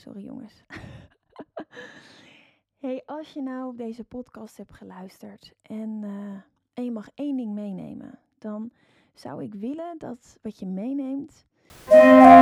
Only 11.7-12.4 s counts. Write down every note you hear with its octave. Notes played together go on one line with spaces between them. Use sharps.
C4 D#5
G5
F5